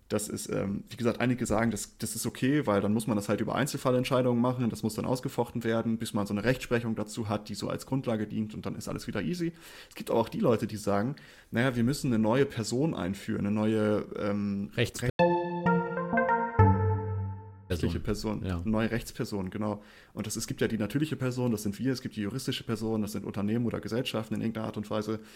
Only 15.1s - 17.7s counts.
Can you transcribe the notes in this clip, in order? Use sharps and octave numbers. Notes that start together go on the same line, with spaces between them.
F3 A5
F3 A#4
C5
A#3 C5
A#4
G2 A4